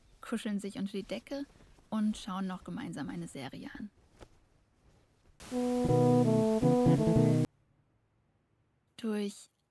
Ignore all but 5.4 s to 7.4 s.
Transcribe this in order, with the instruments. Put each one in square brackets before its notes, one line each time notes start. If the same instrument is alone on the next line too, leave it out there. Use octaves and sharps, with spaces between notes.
[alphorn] B3
[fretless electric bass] E3
[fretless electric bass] B2 D#3 [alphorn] B3
[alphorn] A3
[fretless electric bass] C#3 E3 [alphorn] B3
[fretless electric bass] C#3 E3
[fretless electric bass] D#3 [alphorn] A3
[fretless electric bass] E3
B2 D#3